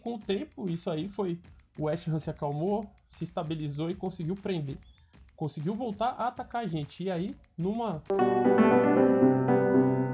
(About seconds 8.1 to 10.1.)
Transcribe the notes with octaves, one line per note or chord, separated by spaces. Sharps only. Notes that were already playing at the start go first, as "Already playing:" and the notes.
Already playing: G3
B2 F#4
G3 B3
A3
B2 B3
D4
G3 C4
C3
G3 B3
C3